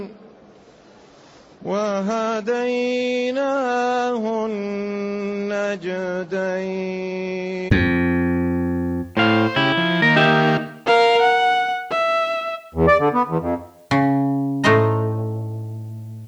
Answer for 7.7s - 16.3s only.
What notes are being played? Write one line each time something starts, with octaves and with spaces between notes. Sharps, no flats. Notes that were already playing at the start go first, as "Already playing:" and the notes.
F2
A2 C5 F5
C#3 E4 G4
F3
D#3 A#3 A#4
D#4 G4 E5
A#4 F5
F#5
E5
E2
D5
D3
B3
E2
F2
C#3
A2 A3 D#4 C5 D#5 A#5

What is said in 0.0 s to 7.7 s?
وهديناه النجدين